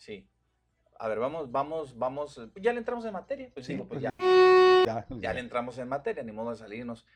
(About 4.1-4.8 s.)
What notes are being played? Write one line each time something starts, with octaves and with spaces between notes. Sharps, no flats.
F#4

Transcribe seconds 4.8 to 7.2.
ya, ya, ya. le entramos en materia, ni modo de salirnos.